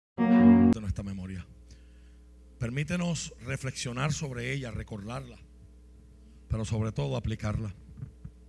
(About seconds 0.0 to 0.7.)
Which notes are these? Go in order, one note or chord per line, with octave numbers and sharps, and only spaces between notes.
F#3 A#3
F#2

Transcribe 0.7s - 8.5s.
de nuestra memoria. Permítenos reflexionar sobre ella, recordarla, pero sobre todo aplicarla.